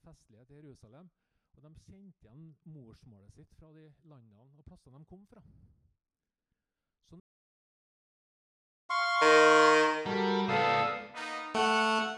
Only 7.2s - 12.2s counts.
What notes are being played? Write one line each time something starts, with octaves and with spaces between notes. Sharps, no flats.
F5 C6 C#6
D#3
G3 F#4 A4 A#4
C#2 B3 A4 D5 F5 D#6 E6
A#3 B3 D#4
A3 F#5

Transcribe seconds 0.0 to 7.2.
festlighet i Jerusalem. Og de kjente igjen morsmålet sitt fra de landene og plassene de kom fra. Så